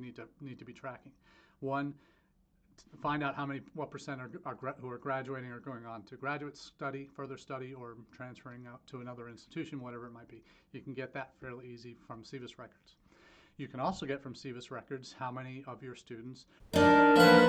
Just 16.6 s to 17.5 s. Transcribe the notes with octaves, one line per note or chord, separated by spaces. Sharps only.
D4 D#4 A#4
F3 A#3 B4 F#5